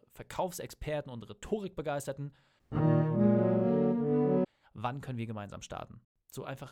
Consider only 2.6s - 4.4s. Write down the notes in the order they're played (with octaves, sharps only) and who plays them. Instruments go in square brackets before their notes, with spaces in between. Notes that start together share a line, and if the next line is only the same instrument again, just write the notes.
[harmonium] A#2 [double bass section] D#3
[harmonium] A#2
[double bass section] G#3
[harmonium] F#3
[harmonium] D3 [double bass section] A#3
[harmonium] D3
[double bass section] B3
[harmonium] F#3